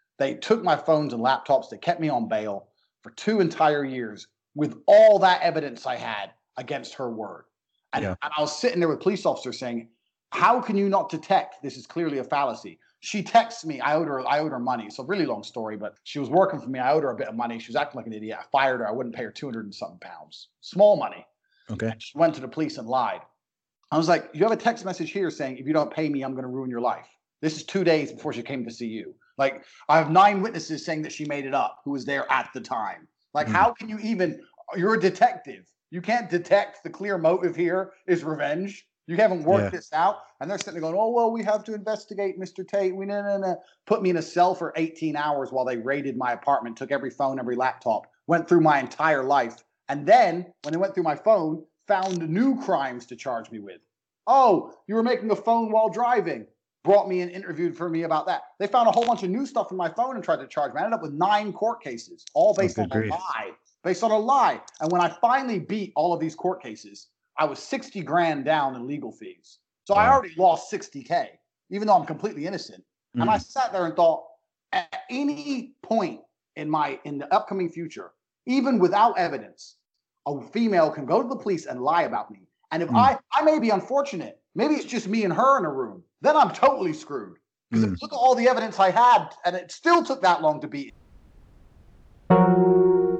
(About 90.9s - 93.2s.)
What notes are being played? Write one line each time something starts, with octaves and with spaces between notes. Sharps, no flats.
F3 F#3 F#4 A#4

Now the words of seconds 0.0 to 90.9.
They took my phones and laptops. They kept me on bail for two entire years with all that evidence I had against her word. And, Yeah. and I was sitting there with police officers saying, "How can you not detect this is clearly a fallacy?" She texts me. I owed her. I owed her money. It's a really long story, but she was working for me. I owed her a bit of money. She was acting like an idiot. I fired her. I wouldn't pay her two hundred and something pounds. Small money. Okay. She went to the police and lied. I was like, You have a text message here saying, if you don't pay me, I'm going to ruin your life. This is two days before she came to see you. Like, I have nine witnesses saying that she made it up who was there at the time. Like, Mhm. how can you even? You're a detective. You can't detect the clear motive here is revenge. You haven't worked Yeah. this out. And they're sitting there going, Oh, well, we have to investigate Mr. Tate. We no, no, no. Put me in a cell for 18 hours while they raided my apartment, took every phone, every laptop, went through my entire life. And then when they went through my phone, found new crimes to charge me with. Oh, you were making a phone while driving. Brought me and interviewed for me about that. They found a whole bunch of new stuff in my phone and tried to charge me. I ended up with nine court cases, all based good on a lie. Based on a lie. And when I finally beat all of these court cases, I was 60 grand down in legal fees. So I already lost 60K, even though I'm completely innocent. And I Mm. sat there and thought, at any point in my in the upcoming future, even without evidence, a female can go to the police and lie about me. And if Mm. I I may be unfortunate, maybe it's just me and her in a room, then I'm totally screwed. Because Mm. look at all the evidence I had, and it still took that long to beat